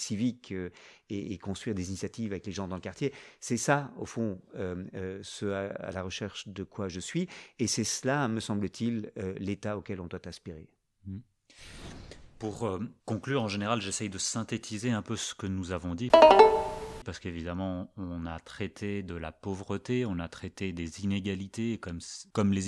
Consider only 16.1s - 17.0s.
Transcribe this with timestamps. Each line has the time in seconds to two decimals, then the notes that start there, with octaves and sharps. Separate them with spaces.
16.13 E4
16.22 D#4
16.31 G3
16.39 A4